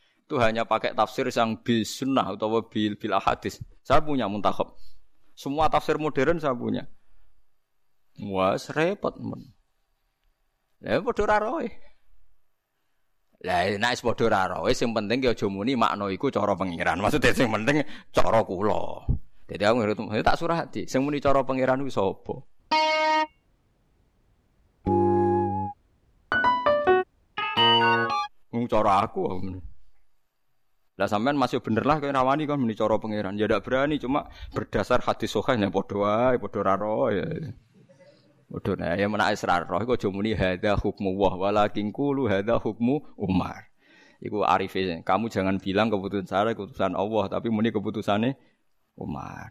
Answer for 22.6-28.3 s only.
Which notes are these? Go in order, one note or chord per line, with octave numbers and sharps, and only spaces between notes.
D#4
G2 F4 G#5
F#6
B5
D5
F#4
G#4 A4
A#2 C5 D#5 A#5 F#7
G#4 C#5 F#6
G#5 D6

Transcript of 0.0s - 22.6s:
Itu hanya pakai tafsir yang bil sunnah atau bil bil hadis. Saya punya muntakhob. Semua tafsir modern saya punya. Wah, repot men. Lah padha ra roe. Lah nek padha ra roe sing penting ki aja muni makna iku cara pengiran. Maksudnya sing penting cara kula. Jadi aku ngerti tak surah hati. Sing muni cara pengiran ku sapa?